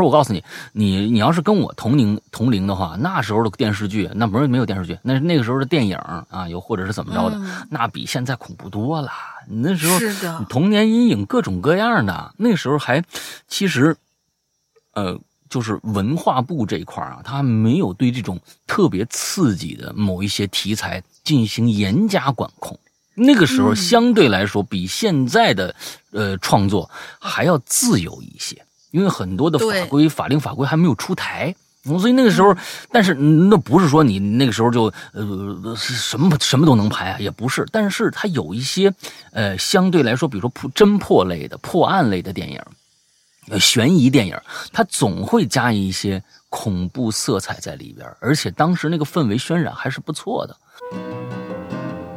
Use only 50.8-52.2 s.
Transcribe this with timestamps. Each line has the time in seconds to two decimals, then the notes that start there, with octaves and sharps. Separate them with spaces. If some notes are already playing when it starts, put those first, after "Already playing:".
Already playing: B4
50.91 F#3 B3 D#4
51.11 B2
51.31 F#3 B3 D#4
51.50 F2 C5
51.70 C3 F3 A#3 D#4
51.89 F2